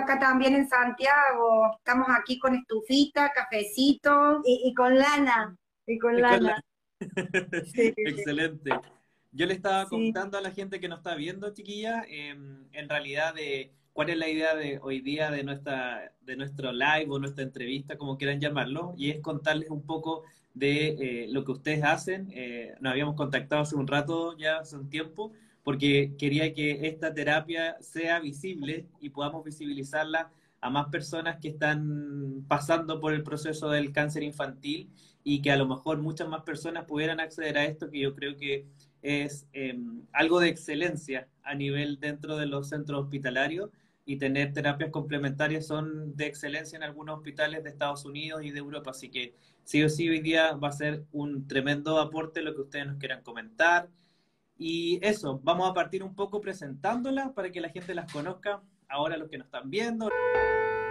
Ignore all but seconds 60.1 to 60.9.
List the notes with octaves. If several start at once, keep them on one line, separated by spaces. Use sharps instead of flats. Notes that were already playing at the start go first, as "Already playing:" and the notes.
Already playing: A4 B4
A4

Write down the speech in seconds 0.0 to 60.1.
acá también en Santiago. Estamos aquí con estufita, cafecito Y, y con lana. Y con Y con lana. Sí. Excelente. Yo le estaba Sí. contando a la gente que nos está viendo, chiquilla, em, en realidad de cuál es la idea de hoy día de nuestra de nuestro live o nuestra entrevista, como quieran llamarlo, y es contarles un poco de eh, lo que ustedes hacen. Eh, nos habíamos contactado hace un rato, ya hace un tiempo, porque quería que esta terapia sea visible y podamos visibilizarla a más personas que están pasando por el proceso del cáncer infantil y que a lo mejor muchas más personas pudieran acceder a esto, que yo creo que es eh, algo de excelencia a nivel dentro de los centros hospitalarios y tener terapias complementarias son de excelencia en algunos hospitales de Estados Unidos y de Europa. Así que sí o sí hoy día va a ser un tremendo aporte lo que ustedes nos quieran comentar. Y eso, vamos a partir un poco presentándolas para que la gente las conozca. Ahora los que nos están viendo,